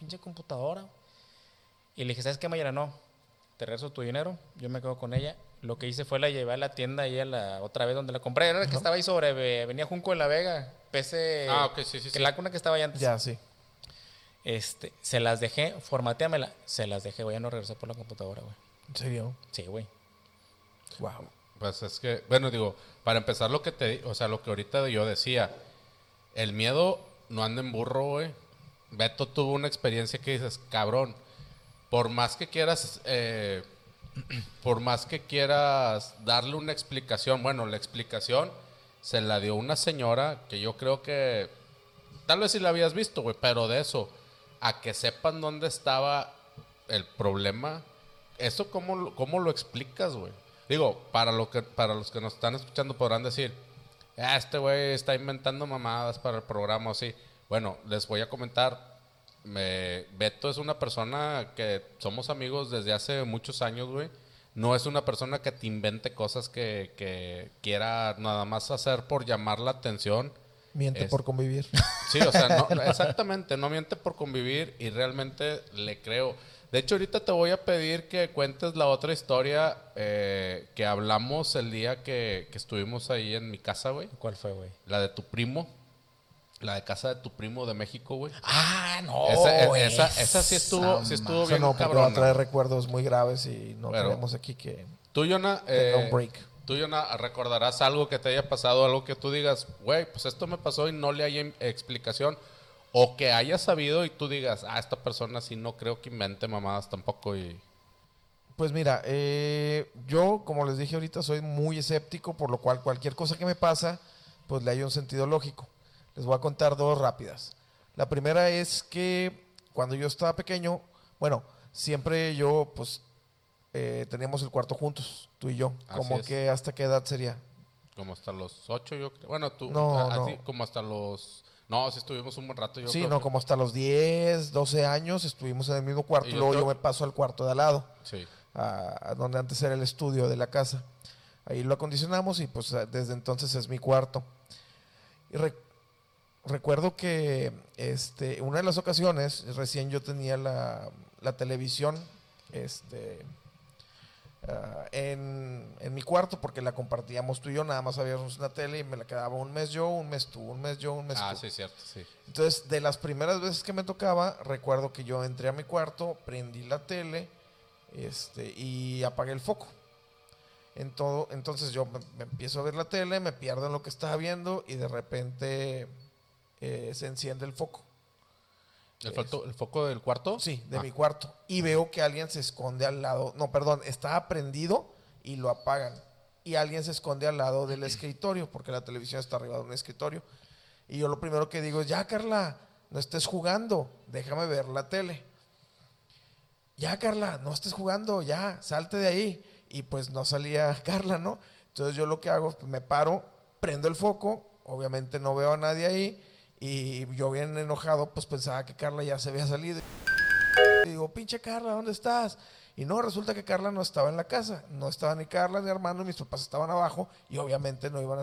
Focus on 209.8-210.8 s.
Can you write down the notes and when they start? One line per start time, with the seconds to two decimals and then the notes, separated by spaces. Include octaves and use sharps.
210.07 G6
210.18 G#6
210.30 G6
210.41 G#6
210.54 G#4 B4 D#5 F#5 G6
210.65 G#6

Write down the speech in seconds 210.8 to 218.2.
Y digo, pinche Carla, ¿dónde estás? Y no, resulta que Carla no estaba en la casa. No estaba ni Carla ni hermano, mis papás estaban abajo y obviamente no iban a